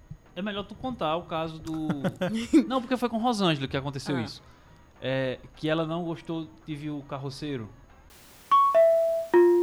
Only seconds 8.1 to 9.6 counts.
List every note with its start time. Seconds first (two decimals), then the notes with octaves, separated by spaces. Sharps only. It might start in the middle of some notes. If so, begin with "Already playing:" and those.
8.52 C#6
8.75 E5
9.34 F4